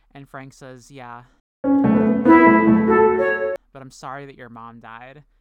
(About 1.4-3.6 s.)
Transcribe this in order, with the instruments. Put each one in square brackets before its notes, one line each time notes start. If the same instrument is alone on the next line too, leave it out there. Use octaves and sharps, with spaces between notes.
[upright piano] C#4
A3
B3
[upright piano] B3 [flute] E4
[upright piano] A3
A3
[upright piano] F#4 [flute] A4
[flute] C#5